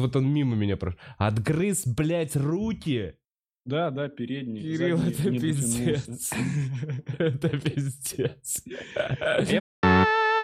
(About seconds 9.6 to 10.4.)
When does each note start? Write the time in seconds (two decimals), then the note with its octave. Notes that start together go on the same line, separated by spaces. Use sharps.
9.83 F#2 A4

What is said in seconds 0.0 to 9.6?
вот он мимо меня прошел. Отгрыз, блядь, руки. Да, да, передний. Кирилл, это пиздец. Это пиздец. Я